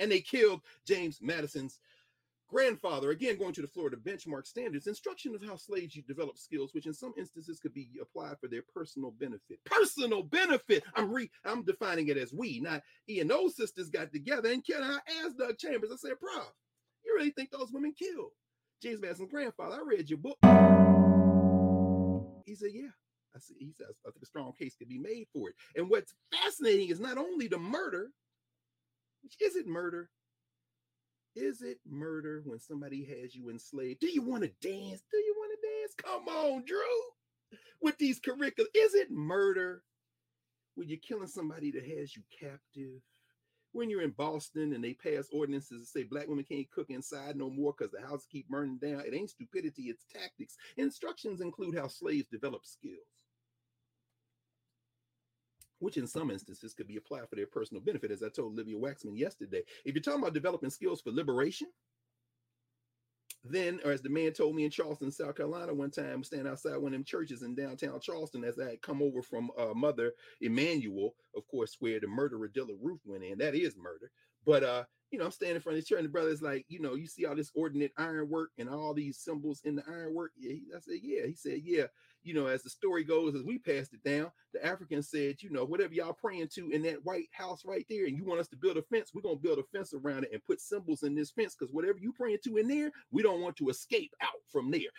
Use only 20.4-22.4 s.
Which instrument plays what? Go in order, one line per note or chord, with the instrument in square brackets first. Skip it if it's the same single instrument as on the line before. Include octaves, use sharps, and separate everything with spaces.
[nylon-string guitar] F#2 G3 B3 E5 F#5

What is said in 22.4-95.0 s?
He said, Yeah. I said, he says, I think a strong case could be made for it. And what's fascinating is not only the murder, which isn't murder, is it murder when somebody has you enslaved? Do you want to dance? Do you want to dance? Come on, Drew. With these curricula, is it murder when you're killing somebody that has you captive? When you're in Boston and they pass ordinances that say black women can't cook inside no more because the houses keep burning down, it ain't stupidity, it's tactics. Instructions include how slaves develop skills which in some instances could be applied for their personal benefit, as I told Livia Waxman yesterday. If you're talking about developing skills for liberation, then, or as the man told me in Charleston, South Carolina, one time, standing outside one of them churches in downtown Charleston, as I had come over from uh, Mother Emanuel, of course, where the murderer Dilla Ruth went in. That is murder. But uh, you know, I'm standing in front of the church, and the brother's like, you know, you see all this ordinate ironwork and all these symbols in the ironwork. Yeah, I said, yeah. He said, yeah. You know, as the story goes, as we passed it down, the African said, you know, whatever y'all praying to in that white house right there, and you want us to build a fence, we're gonna build a fence around it and put symbols in this fence because whatever you praying to in there, we don't want to escape out from there.